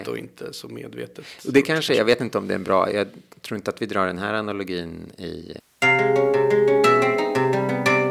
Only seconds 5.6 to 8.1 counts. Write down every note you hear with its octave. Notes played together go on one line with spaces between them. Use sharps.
C3 F5
G#3
C#4
C3
G#3
C#4
B2 E5
C4
D#4
C3
G3
B3
C3 D5